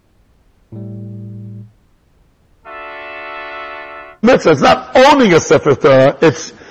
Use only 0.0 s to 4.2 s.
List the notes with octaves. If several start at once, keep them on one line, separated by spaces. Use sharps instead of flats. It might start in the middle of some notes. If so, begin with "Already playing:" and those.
A2 G3
D4 F4 F#4 A4 E5